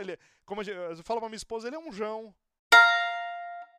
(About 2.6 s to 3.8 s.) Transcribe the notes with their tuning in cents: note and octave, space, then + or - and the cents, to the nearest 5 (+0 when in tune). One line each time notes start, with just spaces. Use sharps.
F5 +0 A#5 +0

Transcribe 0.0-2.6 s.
Ele, como eu falo pra minha esposa, ele é um jão.